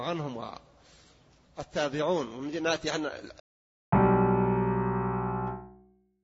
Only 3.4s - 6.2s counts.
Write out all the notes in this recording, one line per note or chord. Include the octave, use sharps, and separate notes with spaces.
B1 G3